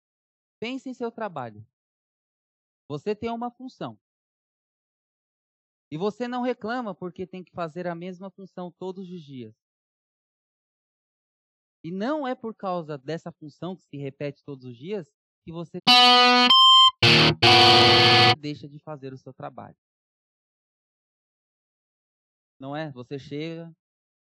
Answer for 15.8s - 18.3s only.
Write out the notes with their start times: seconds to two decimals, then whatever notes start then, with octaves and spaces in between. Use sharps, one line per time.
15.88 B3
16.50 C6
17.03 D#2 A#2
17.43 A#2 B3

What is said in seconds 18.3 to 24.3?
deixa de fazer o seu trabalho. Não é? Você chega,